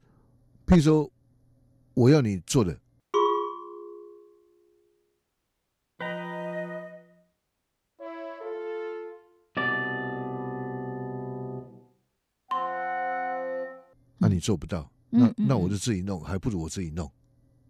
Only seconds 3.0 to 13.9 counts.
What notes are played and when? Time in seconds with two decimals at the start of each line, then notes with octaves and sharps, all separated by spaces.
3.14 F4 G#4 C6 C#6
6.01 F3 B4 D#5 G5 A#5
8.01 E4 C#5
8.41 F4 A4
9.57 C2 B2 D5
12.51 F3 C4 F#5 C6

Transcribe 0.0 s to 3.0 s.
譬如说，我要你做的，